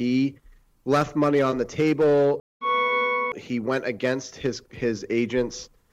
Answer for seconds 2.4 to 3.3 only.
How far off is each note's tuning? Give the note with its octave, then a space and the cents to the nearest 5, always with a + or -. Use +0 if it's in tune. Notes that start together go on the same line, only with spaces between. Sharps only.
B4 +0 C#6 +0